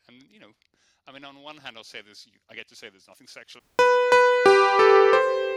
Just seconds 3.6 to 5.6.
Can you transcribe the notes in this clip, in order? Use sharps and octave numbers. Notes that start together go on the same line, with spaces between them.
B4
B4
G4
A4
C5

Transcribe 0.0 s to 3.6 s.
And, you know, I mean, on one hand, I'll say there's, I get to say there's nothing sexual